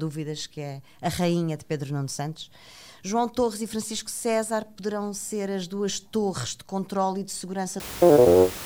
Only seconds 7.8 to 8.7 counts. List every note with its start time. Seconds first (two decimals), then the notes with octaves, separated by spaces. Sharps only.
8.02 F3
8.10 D3
8.18 B2
8.26 F2
8.34 F#2